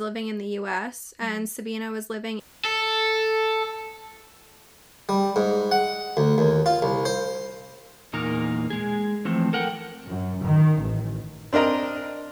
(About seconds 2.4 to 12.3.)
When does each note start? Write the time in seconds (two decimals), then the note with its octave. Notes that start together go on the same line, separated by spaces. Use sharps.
2.65 A4
5.09 G3
5.36 G#2
5.71 F#5
6.17 D2
6.38 D#2
6.66 F4
6.82 C2
7.05 C5
8.13 E2 A#2 A#3 D#4 A#4
8.70 G#3 G#4
9.25 E3 F3 A3 C4
9.53 A4 A#4 F#5 G5
10.08 F#2
10.45 D#3
10.81 A1
11.53 C4 D4 A#4 D#5 A#5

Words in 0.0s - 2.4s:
living in the US and Sabina was living